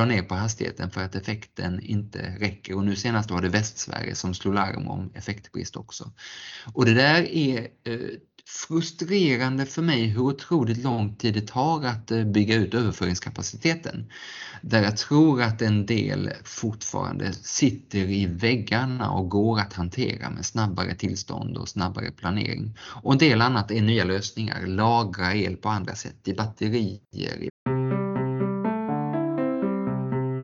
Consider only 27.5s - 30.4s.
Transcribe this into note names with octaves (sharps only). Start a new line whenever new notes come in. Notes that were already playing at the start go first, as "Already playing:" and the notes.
C3
G3
C3
G3
A3
D3
E4
C4
G3
C3
C3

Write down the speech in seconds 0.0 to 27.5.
ner på hastigheten för att effekten inte räcker. Och nu senast var det Västsverige som slog larm om effektbrist också. Och det där är eh, frustrerande för mig hur otroligt lång tid det tar att eh, bygga ut överföringskapaciteten. Där jag tror att en del fortfarande sitter i väggarna och går att hantera med snabbare tillstånd och snabbare planering. Och en del annat är nya lösningar, lagra el på andra sätt, i batterier, i